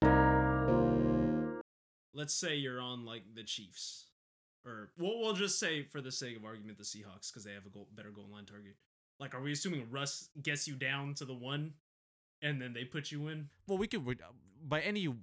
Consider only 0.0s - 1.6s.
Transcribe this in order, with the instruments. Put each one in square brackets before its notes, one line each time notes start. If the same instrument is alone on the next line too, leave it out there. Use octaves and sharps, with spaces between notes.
[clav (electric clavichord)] C2 [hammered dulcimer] A#3 A#5 [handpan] D#4 A#4
[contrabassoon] D#2 [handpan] F4 A#4 C5